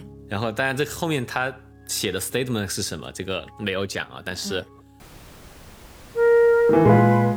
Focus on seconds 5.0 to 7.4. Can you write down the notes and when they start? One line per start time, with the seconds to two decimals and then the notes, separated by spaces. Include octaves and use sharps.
6.15 A#4
6.69 D#3 E3
6.85 A#2 G#3 F4 B4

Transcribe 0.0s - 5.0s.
然后当然这后面他。写的 statement 是什么？这个没有讲啊，但是